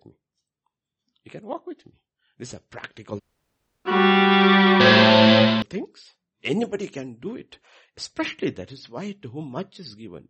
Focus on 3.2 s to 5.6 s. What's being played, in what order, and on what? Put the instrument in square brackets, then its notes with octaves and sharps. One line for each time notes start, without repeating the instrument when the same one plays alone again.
[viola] G3 [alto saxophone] F#4
[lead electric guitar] A2 [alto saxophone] C5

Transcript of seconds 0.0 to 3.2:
me. You can walk with me. These are practical